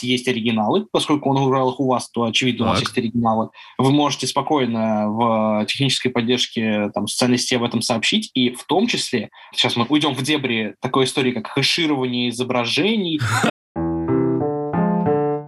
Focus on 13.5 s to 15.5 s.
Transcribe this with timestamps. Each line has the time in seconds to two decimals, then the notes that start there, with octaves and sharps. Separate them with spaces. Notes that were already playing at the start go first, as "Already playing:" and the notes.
13.76 E2
14.08 C3 E3
14.40 D3
14.73 F3 G#3
15.06 D3